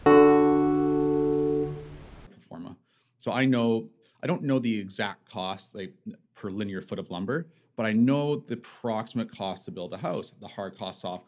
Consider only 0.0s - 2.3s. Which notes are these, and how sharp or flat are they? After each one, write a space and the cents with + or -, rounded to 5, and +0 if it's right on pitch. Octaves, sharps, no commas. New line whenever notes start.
D3 +0 F#4 +0 A4 +5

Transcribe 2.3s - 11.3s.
pro forma. So I know I don't know the exact cost like per linear foot of lumber, but I know the approximate cost to build a house, the hard cost, soft